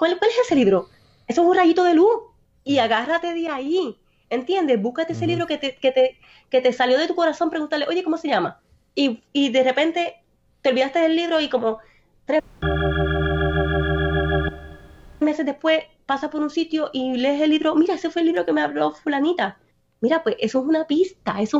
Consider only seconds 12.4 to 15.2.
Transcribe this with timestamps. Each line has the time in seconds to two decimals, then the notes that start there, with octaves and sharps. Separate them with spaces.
12.62 D2 D#3 G4 D5 F5 G#6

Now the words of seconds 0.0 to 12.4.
cuál, cuál es ese libro? Eso es un rayito de luz y agárrate de ahí. ¿Entiendes? Búscate ese libro que te, que, te, que te salió de tu corazón, pregúntale, oye, ¿cómo se llama? Y, y de repente te olvidaste del libro y como tres